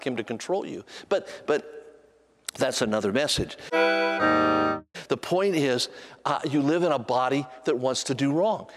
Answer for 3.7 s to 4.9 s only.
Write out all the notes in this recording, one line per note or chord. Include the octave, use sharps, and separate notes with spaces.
G3 E4 B4
D#2 G#2 G3 D#4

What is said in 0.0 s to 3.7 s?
Him to control you. But, but that's another message.